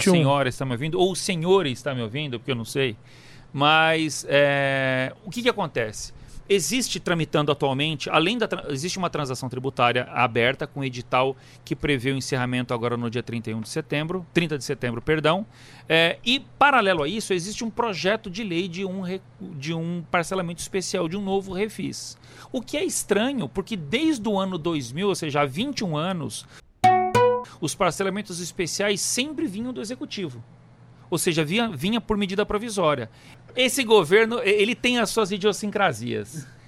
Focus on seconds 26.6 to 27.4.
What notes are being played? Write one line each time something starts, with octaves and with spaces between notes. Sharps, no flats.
F#4
B4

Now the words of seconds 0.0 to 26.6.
a senhora está me ouvindo, ou o senhor está me ouvindo, porque eu não sei. Mas é, o que, que acontece? Existe tramitando atualmente, além da. Existe uma transação tributária aberta com edital que prevê o encerramento agora no dia 31 de setembro, 30 de setembro, perdão. É, e, paralelo a isso, existe um projeto de lei de um, de um parcelamento especial, de um novo refis. O que é estranho, porque desde o ano 2000, ou seja, há 21 anos,